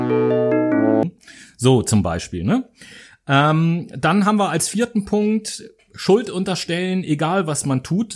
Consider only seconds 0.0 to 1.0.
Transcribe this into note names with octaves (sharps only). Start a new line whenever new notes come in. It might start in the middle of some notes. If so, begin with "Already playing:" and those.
Already playing: B2 D#4
A4
D#5
D#4
A2 C#4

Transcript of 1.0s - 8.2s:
So zum Beispiel, ne? Ähm, dann haben wir als vierten Punkt Schuld unterstellen, egal was man tut.